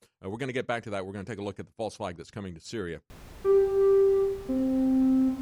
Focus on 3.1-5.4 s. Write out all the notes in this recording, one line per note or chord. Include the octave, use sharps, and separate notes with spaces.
G4
C4